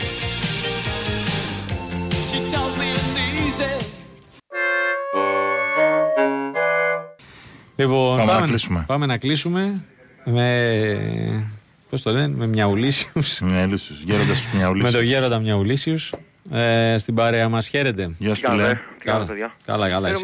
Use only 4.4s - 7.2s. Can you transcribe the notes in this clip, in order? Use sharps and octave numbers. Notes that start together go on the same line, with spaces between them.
F4 A4 C5 C#5
G2 D4 C#6
D#3 D#5
C#3
E3 B4 D5 F#5 G#5 C6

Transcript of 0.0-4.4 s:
She tells me it's easy.